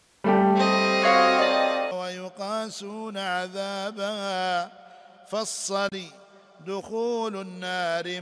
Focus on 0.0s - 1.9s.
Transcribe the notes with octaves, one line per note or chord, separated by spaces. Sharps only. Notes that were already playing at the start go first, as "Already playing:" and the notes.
G3 A3 G4
C4 D#5
F#4 C#5 F5
D#4 D5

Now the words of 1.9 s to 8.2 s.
ويقاسون عذابها. فالصل دخول النار